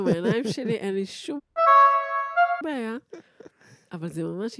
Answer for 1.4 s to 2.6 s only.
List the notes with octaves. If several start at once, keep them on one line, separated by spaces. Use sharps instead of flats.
E5
C#5
F5